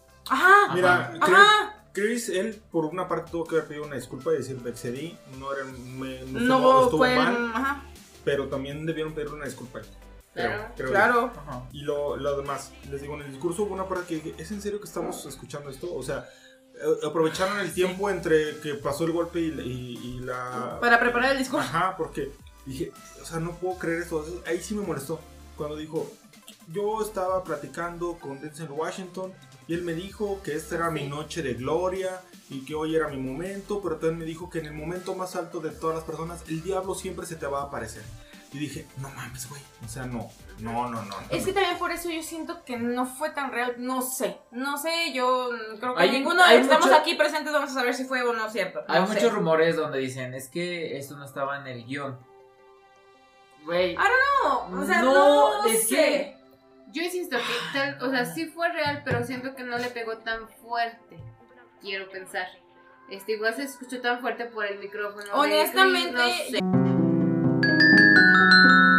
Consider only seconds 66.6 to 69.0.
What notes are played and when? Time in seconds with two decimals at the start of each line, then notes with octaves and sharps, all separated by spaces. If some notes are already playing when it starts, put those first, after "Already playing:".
Already playing: F#3
66.73 C3
66.98 E3
67.21 E3
67.44 C3
67.63 G#6
67.69 D#4
67.80 A6
67.93 G#3
67.98 G#6
68.16 F#3 F#6
68.35 E6
68.40 F#3
68.51 F#6
68.64 C4
68.70 E6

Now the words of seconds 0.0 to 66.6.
Ajá, Mira, Chris, ajá. Chris, él por una parte tuvo que haber pedido una disculpa y decir, me excedí, no era, me, no, No estuvo fue. mal, Ajá, pero también debieron pedirle una disculpa. Creo, Claro. creo claro. Ajá. Y lo, lo demás, les digo, en el discurso hubo una parte que dije, ¿es en serio que estamos escuchando esto? O sea, eh, aprovecharon el tiempo entre que pasó el golpe y, y- y la... Para preparar el discurso. Ajá, porque dije, o sea, no puedo creer esto. Ahí sí me molestó. Cuando dijo, yo estaba platicando con Denzel Washington y él me dijo que esta era mi noche de gloria y que hoy era mi momento, pero también me dijo que en el momento más alto de todas las personas, el diablo siempre se te va a aparecer. Y dije, no mames, güey. O sea, no, no, no, no. Es que también por eso yo siento que no fue tan real. No sé, no sé. Yo creo que Hay- ninguno de hay los que estamos mucho- aquí presentes vamos a saber si fue o no cierto. Hay No sé. muchos rumores donde dicen, es que esto no estaba en el guion. Güey. Ah, No, o sea, No, no, es sé. que- Yo insisto que tal, o sea, sí fue real, pero siento que no le pegó tan fuerte. Quiero pensar. Este, igual se escuchó tan fuerte por el micrófono. de Honestamente, Chris, no sé.